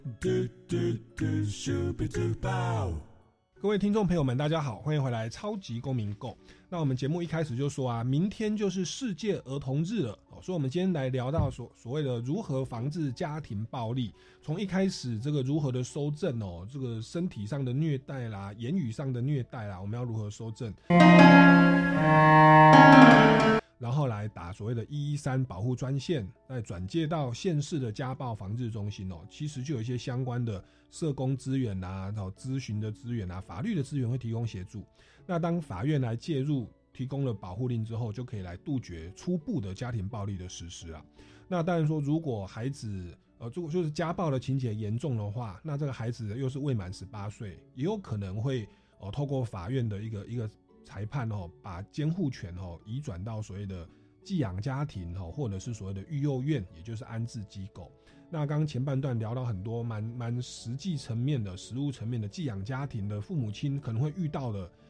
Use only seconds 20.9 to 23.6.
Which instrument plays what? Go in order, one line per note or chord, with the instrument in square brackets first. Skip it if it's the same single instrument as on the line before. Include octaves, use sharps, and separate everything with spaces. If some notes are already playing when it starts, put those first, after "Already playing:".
Already playing: [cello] F3
[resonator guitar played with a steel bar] D#4
C#4
[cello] D#3
[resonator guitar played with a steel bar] C#4
C4
A#3
A3
A3